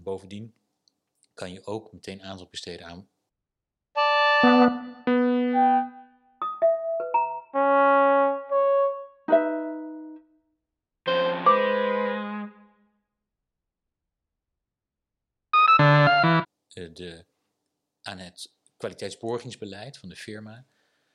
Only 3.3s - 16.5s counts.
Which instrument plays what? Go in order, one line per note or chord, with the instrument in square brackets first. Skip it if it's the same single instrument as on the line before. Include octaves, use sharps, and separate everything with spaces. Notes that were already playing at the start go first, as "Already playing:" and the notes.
[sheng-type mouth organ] D5 A5
[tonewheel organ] B3
[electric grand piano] B3
[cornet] G5
[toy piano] D#6
E5
B4
A#5
[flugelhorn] C#4
C#5
[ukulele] D#4 B4 E5
[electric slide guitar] F3 C4 C#4 [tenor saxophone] C5
[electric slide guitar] G#3 [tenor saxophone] B4 [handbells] C5 [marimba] D6
[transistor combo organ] D#6
E6
D3
F5
E3